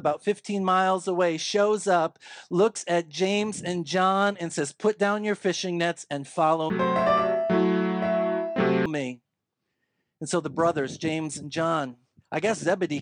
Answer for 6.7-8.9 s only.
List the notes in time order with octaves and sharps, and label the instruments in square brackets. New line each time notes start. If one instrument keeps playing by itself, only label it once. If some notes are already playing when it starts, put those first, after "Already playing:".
Already playing: [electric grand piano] C3 F#3 A3
[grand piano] C5
E5
D5
E5
[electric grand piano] F#3 A3 E4
[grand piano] E5
[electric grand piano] C3 F#3 A3 C4